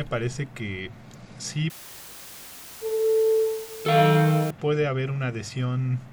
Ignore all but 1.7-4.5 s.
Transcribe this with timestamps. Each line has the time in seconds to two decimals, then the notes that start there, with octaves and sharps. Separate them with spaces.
2.83 A4
3.86 D#3 A4 F5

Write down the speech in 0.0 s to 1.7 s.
parece que sí